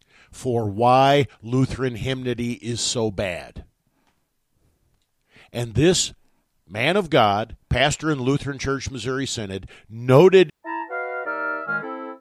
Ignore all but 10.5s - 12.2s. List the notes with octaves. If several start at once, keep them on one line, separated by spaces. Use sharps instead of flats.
E4 A5 A#5
F#4 B4 D#5 F5
D#2 D#4 D5 E5 F6
A#2 D#3 G#3 C#4 F5 F6
C4 E4 A4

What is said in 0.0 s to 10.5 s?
for why Lutheran hymnody is so bad. And this man of God, pastor in Lutheran Church Missouri Synod, noted